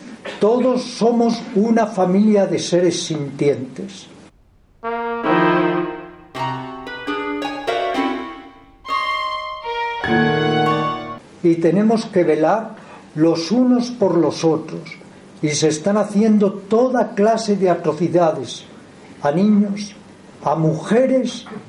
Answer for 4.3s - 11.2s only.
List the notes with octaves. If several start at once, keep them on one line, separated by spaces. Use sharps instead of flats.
A#3
D#3 F3 E4
C3 F#4 A5 A#5
B4
D4 G#4
C#5 G#5
F#4 A#4 C5 D5 E5 F5
C4 C#4 E4 F#4 A4
C#5 D#5 C6
A#4
A#2 D#3 A3 F#5 G#6
C#5 D5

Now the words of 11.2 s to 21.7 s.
y tenemos que velar los unos por los otros. Y se están haciendo toda clase de atrocidades a niños, a mujeres